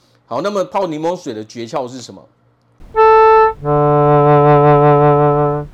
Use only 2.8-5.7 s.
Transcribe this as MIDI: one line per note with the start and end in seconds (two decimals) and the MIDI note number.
2.97 3.47 69
3.59 5.61 50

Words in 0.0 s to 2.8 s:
好，那么泡柠檬水的诀窍是什么？